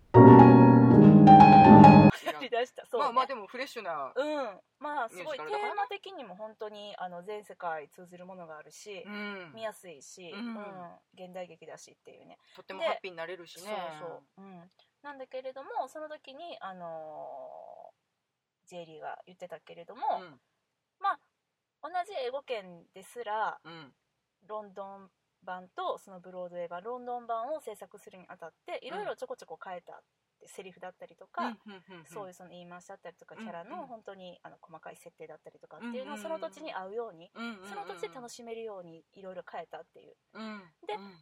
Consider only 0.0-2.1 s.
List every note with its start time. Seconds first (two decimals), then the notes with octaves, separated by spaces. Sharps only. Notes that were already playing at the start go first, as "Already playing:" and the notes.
0.14 B2 G3 A#3 C#4 A#5
0.28 A5
0.39 G#5
0.90 G2 D#3 G#3
1.27 G5
1.40 G#5
1.52 G5
1.64 A1 G2 D#3 G#3 A5
1.84 G#5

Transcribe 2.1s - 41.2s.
やりだした そう、ね、まあまあでもフレッシュなうん。まあすごいテーマ的にも本当にあの全世界通じるものがあるし、うん。見やすいし、うん。現代劇だしっていうね。とってもハッピーになれるしね。そうそう、うん、なんだけれどもその時にあのージェリーが言ってたけれども、うん。まあ同じ英語圏ですらうん。ロンドン版とそのブロードウェイ版ロンドン版を制作するにあたっていろいろちょこちょこ変えたって、セリフだったりとか、そういううその言い回しだったりとか、うんキャラのうん本当にあの細かい設定だったりとかっていうのをその土地に合うように、んその土地で楽しめるようにいろいろ変えたっていう。うんでうん。